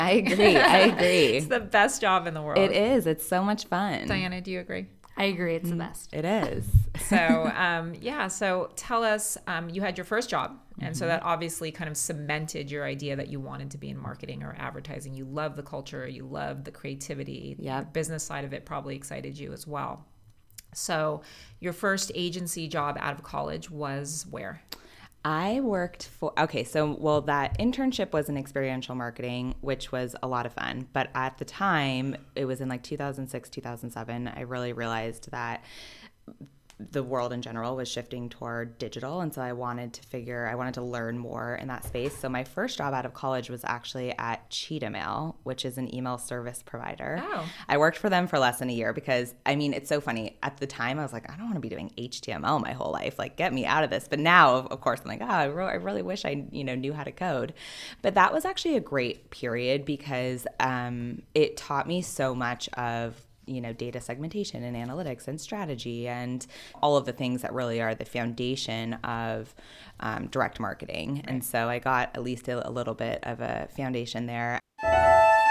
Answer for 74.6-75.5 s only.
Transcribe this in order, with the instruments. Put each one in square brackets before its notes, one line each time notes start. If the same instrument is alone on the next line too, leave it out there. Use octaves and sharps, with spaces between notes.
[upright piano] E5 [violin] A5
[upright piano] F#5
E5